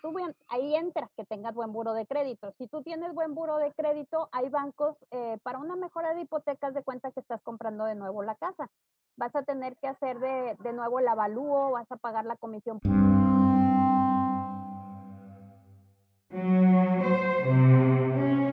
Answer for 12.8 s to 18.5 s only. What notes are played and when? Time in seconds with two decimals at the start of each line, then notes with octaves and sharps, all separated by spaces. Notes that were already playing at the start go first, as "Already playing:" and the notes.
12.85 G2 C4
16.33 F#3
17.03 C5
17.45 C3
18.16 C#4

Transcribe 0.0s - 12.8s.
tú ahí entras que tengas buen buro de crédito. Si tú tienes buen buro de crédito, hay bancos eh, para una mejora de hipotecas de cuenta que estás comprando de nuevo la casa. Vas a tener que hacer de, de nuevo el avalúo, vas a pagar la comisión